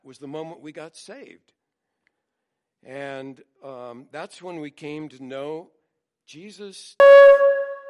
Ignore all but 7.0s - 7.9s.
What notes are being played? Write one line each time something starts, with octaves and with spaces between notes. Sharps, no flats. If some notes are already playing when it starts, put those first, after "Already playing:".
Already playing: C#5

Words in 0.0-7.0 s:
was the moment we got saved. And um, that's when we came to know Jesus